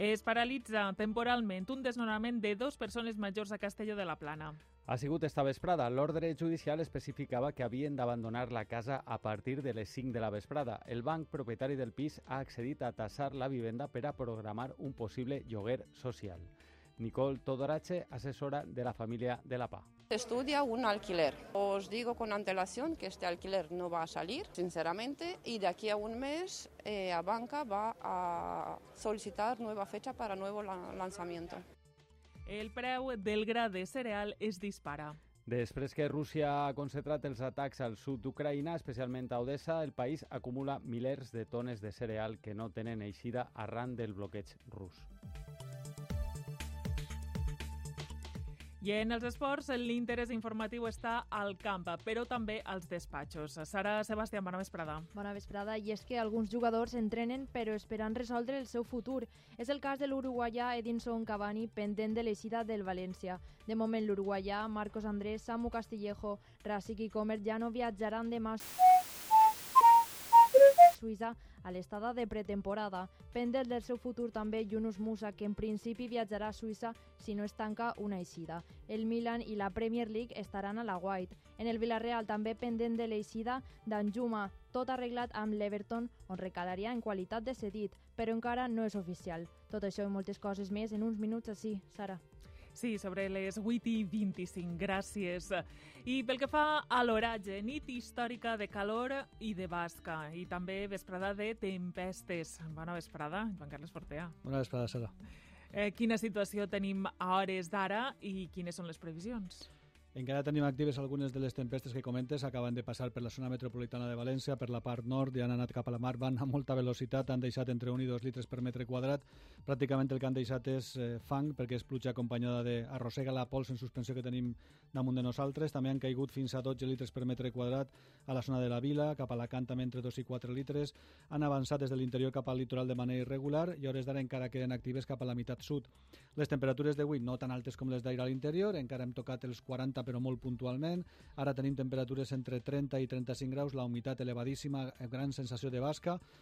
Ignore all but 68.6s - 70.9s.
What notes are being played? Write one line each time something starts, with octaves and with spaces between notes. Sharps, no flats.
F#5
A5
C6
A#5
A#5
C5
C#5
F5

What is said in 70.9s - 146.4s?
Suïssa a l'estada de pretemporada. Pendent del seu futur també Yunus Musa, que en principi viatjarà a Suïssa si no es tanca una eixida. El Milan i la Premier League estaran a la White. En el Villarreal també pendent de l'eixida d'Anjuma, tot arreglat amb l'Everton, on recalaria en qualitat de cedit, però encara no és oficial. Tot això i moltes coses més en uns minuts així, Sara. Sí, sobre les 8 i 25, gràcies. I pel que fa a l'oratge, nit històrica de calor i de basca, i també vesprada de tempestes. Bona vesprada, Joan Carles Fortea. Bona vesprada, Sara. Eh, quina situació tenim a hores d'ara i quines són les previsions? Encara tenim actives algunes de les tempestes que comentes, acaben de passar per la zona metropolitana de València, per la part nord, i han anat cap a la mar, van a molta velocitat, han deixat entre 1 i 2 litres per metre quadrat. Pràcticament el que han deixat és eh, fang, perquè és pluja acompanyada de arrossega la pols en suspensió que tenim damunt de nosaltres. També han caigut fins a 12 litres per metre quadrat a la zona de la vila, cap a Alacant també entre 2 i 4 litres. Han avançat des de l'interior cap al litoral de manera irregular i hores d'ara encara queden actives cap a la meitat sud. Les temperatures d'avui no tan altes com les d'ahir a l'interior, encara hem tocat els 40 però molt puntualment. Ara tenim temperatures entre 30 i 35 graus, la humitat elevadíssima, gran sensació de basca